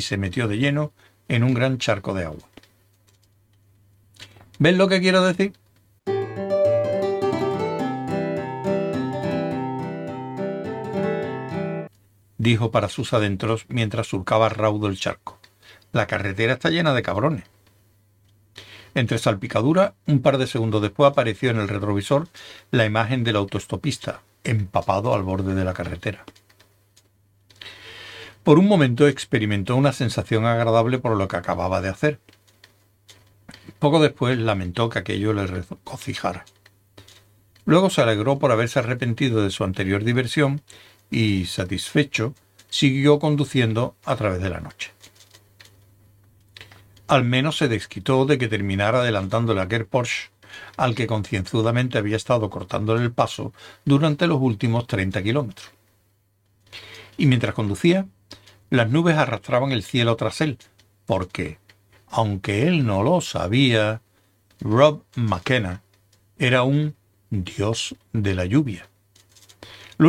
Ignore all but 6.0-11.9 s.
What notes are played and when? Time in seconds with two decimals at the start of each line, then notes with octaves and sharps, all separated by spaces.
6.07 A2 G4
6.22 C5
6.36 G3
6.50 D5
6.65 A2 D5
6.84 C5
6.93 G3
7.02 G4
7.22 C3 G4
7.32 E4
7.41 G4
7.51 E3 G3
7.59 A4
7.79 C3 C4
8.08 E3 G3
8.37 C3
8.64 E3 G3
8.93 C3 C4
9.13 D4
9.22 E3 G3
9.31 C4
9.51 C3
9.79 E3 G3
10.07 C3
10.37 E3 G3
10.64 C3 A3
10.84 A3
10.93 E3 G3
11.03 A3
11.22 C3
11.51 E3 G3